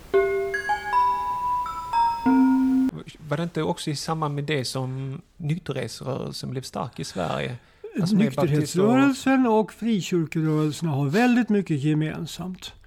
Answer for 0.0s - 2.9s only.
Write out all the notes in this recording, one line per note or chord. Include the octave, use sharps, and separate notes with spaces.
G4
G#6
G#5
B5
E6
A#5
C4